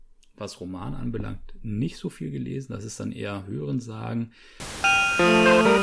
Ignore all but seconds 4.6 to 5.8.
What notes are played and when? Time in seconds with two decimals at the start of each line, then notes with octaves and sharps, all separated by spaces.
4.84 G5 F6 D#7 F7
5.19 F3 A3 D#6
5.46 C5
5.65 G3 A#4